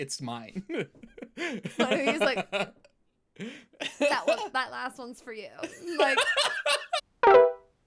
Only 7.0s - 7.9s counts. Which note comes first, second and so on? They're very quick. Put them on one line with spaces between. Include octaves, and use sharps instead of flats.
A#4 G4 E5 B4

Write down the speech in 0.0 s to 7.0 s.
it's mine. He's like, that one, that last one's for you. Like,